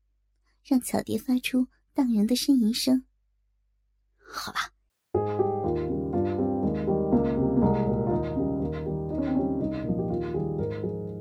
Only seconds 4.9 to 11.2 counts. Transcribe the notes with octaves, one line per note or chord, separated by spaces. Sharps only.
G#2 G#4
G3 G4
D#2 F4
C#3 G3
G2 F4
G3 C4
D#2 G#3
D#3 G3
C#2 A#3
C3 G3
A#3
C2 G#3
A#2 G3
F4
D#2 D#4
C#3 G3
D#2
D#3 G3
D#2 D#4
C#4
C4
C#3 G3 C#4
C2 D#4
A#2 F3
G4
D#2 F4
D#3 G3 G#4
G#2 A#4
F3 G#4